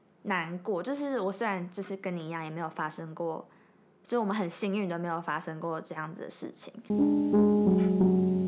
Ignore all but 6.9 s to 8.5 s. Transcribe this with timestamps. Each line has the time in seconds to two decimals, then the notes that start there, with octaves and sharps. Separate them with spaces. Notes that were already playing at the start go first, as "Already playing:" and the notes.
Already playing: G#3
6.98 D4
7.33 G#3
7.66 F#3
8.00 F#3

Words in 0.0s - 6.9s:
难过。就是我虽然就是跟你一样，也没有发生过就我们很幸运都没有发生过这样子的事情。